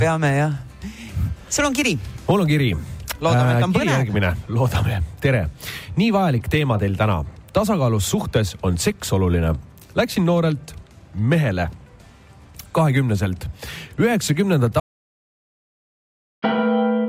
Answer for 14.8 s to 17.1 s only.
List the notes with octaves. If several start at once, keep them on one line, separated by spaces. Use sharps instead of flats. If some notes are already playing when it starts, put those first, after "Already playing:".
A3 A#4 B4 E5 G5